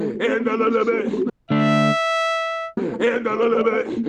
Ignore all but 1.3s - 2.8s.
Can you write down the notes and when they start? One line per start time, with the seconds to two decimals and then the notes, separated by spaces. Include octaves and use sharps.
1.50 D3 A3 D4 E5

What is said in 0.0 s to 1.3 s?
endelelebe